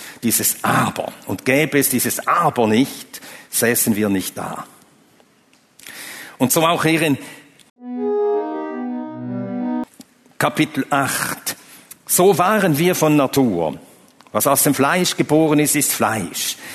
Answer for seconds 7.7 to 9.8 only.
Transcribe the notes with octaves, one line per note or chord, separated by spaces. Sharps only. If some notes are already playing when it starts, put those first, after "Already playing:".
B3
G#4
A#3
D#4
G4
B3
D#4
B2
G3
B3
D#4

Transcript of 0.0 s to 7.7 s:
Dieses Aber. Und gäbe es dieses Aber nicht, säßen wir nicht da. Und so auch hier in